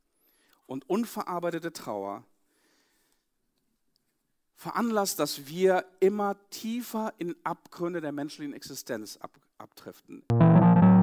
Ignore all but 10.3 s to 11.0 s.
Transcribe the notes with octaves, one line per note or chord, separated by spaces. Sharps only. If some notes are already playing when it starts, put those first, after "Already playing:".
Already playing: A#2
E3
F#3
F3
F3
A2 F#3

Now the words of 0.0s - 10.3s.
Und unverarbeitete Trauer veranlasst, dass wir immer tiefer in Abgründe der menschlichen Existenz ab, abdriften.